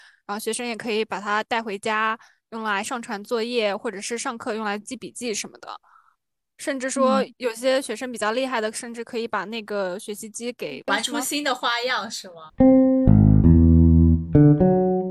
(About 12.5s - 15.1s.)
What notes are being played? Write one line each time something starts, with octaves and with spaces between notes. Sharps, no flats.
C4
G#1
E2
D3
F#3